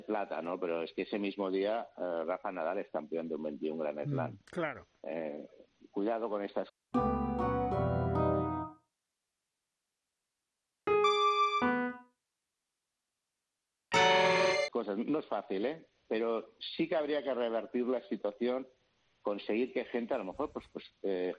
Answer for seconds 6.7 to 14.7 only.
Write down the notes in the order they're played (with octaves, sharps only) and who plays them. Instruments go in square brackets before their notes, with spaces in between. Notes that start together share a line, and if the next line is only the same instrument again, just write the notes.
[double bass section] C#2 A3 [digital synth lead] B3 [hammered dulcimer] G4
[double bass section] A#2 C#4 [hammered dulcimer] F#3 F#4 F#5
[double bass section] F2 B2 E3 [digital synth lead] G3 [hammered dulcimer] B4 E5 F5
[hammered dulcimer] D#4
[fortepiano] G#4
[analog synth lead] D6
[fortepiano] B3
[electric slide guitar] F#4 G4 A#5 [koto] A4 F#5 [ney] C#5 [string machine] D5 C7